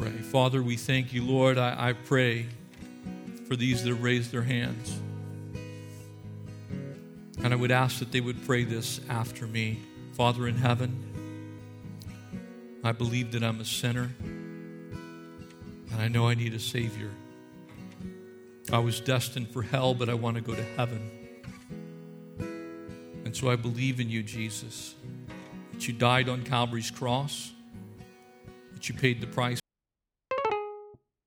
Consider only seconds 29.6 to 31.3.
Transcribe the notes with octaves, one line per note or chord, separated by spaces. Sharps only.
C5
C#5
A4
G#4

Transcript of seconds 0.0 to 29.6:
pray. Father, we thank you, Lord. I, I pray for these that have raised their hands. And I would ask that they would pray this after me. Father in heaven, I believe that I'm a sinner. And I know I need a Savior. I was destined for hell, but I want to go to heaven. And so I believe in you, Jesus, that you died on Calvary's cross, that you paid the price